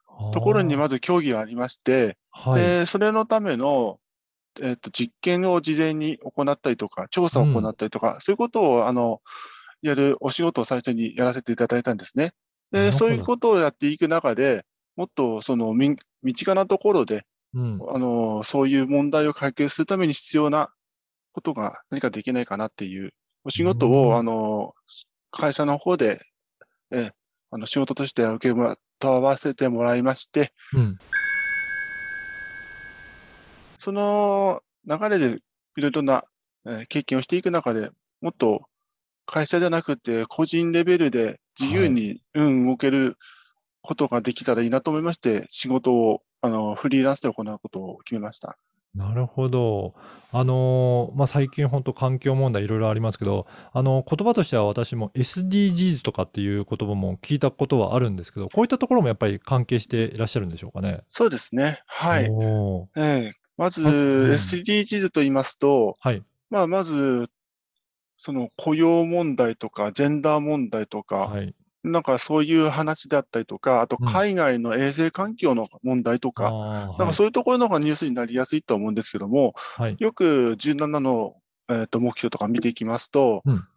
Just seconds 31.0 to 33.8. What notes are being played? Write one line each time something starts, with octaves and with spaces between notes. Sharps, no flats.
G6 G#6 C#7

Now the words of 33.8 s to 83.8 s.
その流れでいろいろな、えー経験をしていく中で、もっと会社じゃなくて個人レベルで自由に、うん、動けることができたらいいなと思いまして、仕事を、あの、フリーランスで行うことを決めました。なるほど。あのーまあ、最近本当環境問題いろいろありますけど、あの、言葉としては私も SDGs とかっていう言葉も聞いたことはあるんですけど、こういったところもやっぱり関係していらっしゃるんでしょうかね？そうですね。はい。ええまず、SDGs と言いますと、はい。まあ、まず、その雇用問題とか、ジェンダー問題とか、はい。なんかそういう話であったりとか、あとうん。海外の衛生環境の問題とか、あーなんかそういうところの方がニュースになりやすいと思うんですけども、はい。よく17の、えーと目標とか見ていきますと、うん。